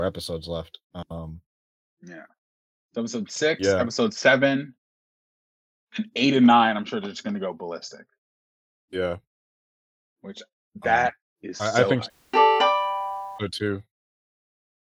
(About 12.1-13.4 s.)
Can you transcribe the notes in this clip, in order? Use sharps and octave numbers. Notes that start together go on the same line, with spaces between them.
G4 A4 D5
D5 G5 B5 D6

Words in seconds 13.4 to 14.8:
so too.